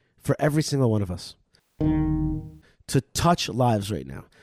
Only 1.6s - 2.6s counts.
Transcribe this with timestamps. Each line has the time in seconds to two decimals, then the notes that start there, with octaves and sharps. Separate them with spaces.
1.81 D1 D#3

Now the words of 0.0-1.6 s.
for every single one of us